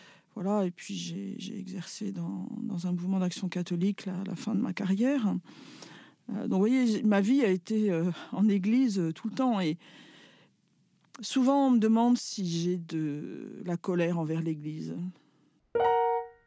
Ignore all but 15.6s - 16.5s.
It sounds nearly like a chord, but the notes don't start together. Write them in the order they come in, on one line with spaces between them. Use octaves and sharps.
A#4 F#5 A#5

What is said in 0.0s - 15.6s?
Voilà, et puis j'ai exercé dans, un mouvement d'action catholique à la fin de ma carrière. donc, vous voyez, ma vie a été en église tout le temps. Et, Souvent, on me demande si j'ai de la colère envers l'Église.